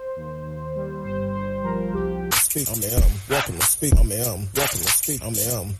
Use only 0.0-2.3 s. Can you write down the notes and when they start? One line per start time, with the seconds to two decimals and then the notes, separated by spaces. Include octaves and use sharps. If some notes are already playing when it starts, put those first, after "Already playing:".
Already playing: C5
0.16 D#2
0.45 D#2
0.76 G3
1.04 G1 C5
1.34 G1 C5
1.63 F3 A#4
1.93 C2 G4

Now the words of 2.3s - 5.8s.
to Speak. I'm in. Welcome to Speak. I'm in. Welcome to Speak. I'm in.